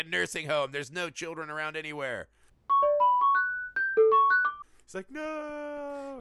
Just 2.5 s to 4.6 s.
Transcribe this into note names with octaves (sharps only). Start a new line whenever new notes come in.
C#6
D5
B5
C#6
F#6
G6
A4
C#6
F#6
D6